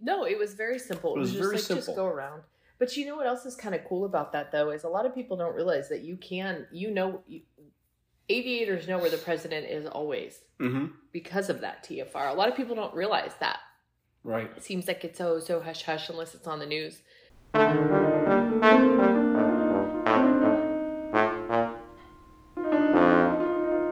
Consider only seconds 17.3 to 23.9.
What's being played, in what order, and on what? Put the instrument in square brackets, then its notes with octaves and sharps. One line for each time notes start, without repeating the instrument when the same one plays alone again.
[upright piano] D3 [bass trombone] A3
[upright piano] D#3
D4
[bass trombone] G3 [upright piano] F4
[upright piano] D#4
D4
[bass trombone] G3 [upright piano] A#3
[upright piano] A3
[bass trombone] A3 [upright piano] A#3
[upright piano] C4
A#3
[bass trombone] G3 [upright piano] A#3
[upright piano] D4
[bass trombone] A2 [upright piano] D#4
[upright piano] F4
D#4
[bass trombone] G2
[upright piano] F4
[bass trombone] A2 [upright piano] D#4
[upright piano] C4
D4
[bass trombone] A2 [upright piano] D#4
[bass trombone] A2 [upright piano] F4
[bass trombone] A#2
[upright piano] F4
D#4
D4
D#4
[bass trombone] F2 [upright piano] F4
[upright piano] F4
F4
D#4
F4
D#4
D#4
F4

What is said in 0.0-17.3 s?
no, it was very simple. It, It was, was just very like just go around. But you know what else is kind of cool about that though is a lot of people don't realize that you can you know you, aviators know where the president is always Mm-hmm. because of that TFR. A lot of people don't realize that. Right. It seems like it's so so hush hush unless it's on the news.